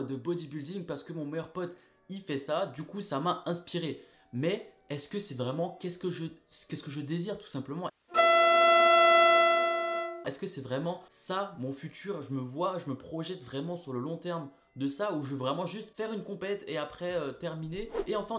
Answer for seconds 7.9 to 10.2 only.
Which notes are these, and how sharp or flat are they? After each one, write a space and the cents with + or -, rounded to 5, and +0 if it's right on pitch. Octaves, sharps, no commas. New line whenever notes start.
F4 +0 E5 +30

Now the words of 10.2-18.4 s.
Est-ce que c'est vraiment ça mon futur? Je me vois, je me projette vraiment sur le long terme de ça ou je veux vraiment juste faire une compète et après euh, terminer Et enfin on